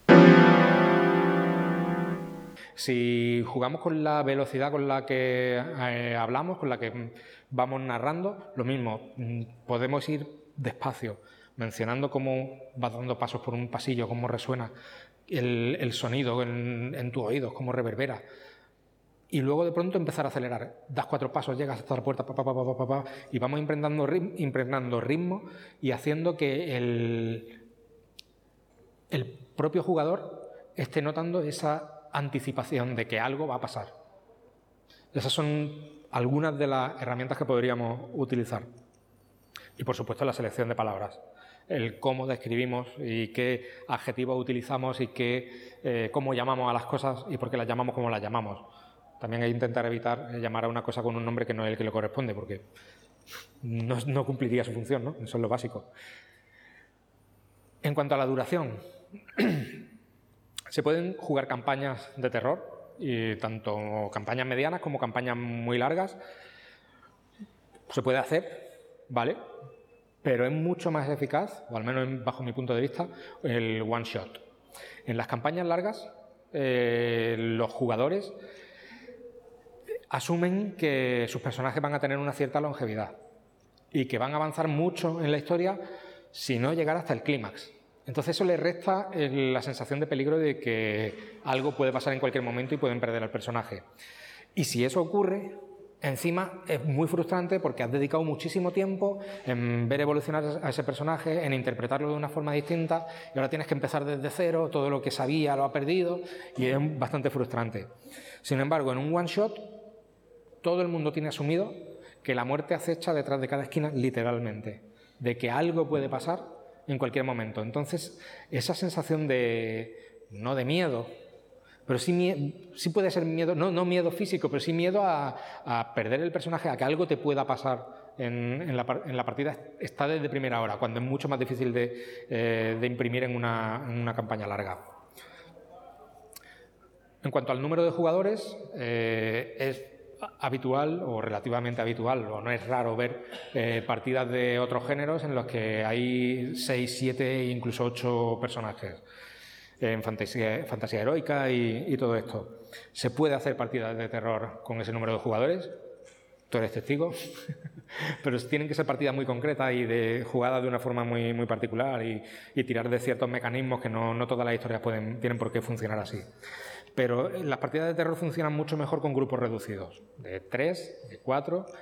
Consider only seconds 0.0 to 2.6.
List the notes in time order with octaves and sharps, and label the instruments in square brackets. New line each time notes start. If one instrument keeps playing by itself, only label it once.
[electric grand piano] E3 F3 G3 B3 C#4